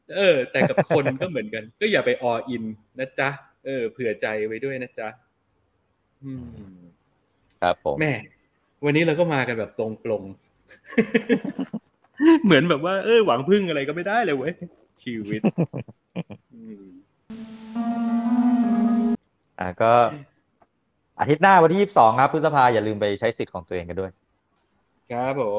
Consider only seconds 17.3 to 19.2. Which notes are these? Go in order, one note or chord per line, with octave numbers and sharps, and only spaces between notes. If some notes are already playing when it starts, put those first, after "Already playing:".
Already playing: A3
A#3
A#3
A3
B3
A#3
G#3
G#3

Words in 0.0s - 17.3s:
เออ แต่กับคนก็เหมือนกัน ก็อย่าไปออินนะจ๊ะเออ เผื่อใจไว้ด้วยนะจ๊ะอืมครับผมแม่วันนี้เราก็มากันแบบตรงปลงเหมือนแบบว่า เออหวังพึ่งอะไรก็ไม่ได้เลยเว้ยชีวิตอืม